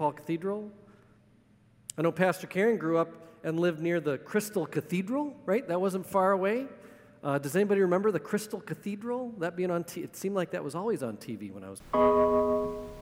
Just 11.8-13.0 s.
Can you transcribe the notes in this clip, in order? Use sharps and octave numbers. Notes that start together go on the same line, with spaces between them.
E2 B3 G#4 D#5 B5 C#6